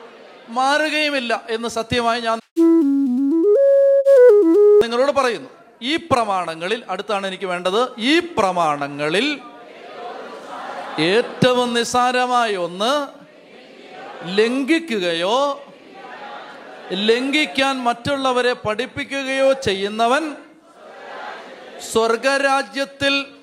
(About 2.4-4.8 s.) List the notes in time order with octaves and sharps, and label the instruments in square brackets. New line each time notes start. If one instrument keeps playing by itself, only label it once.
[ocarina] E4
C#4
B3
C#4
E4
G#4
C#5
C#5
B4
G#4
E4
G#4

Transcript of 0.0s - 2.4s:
മാറുകയുമില്ല എന്ന് സത്യമായി ഞാൻ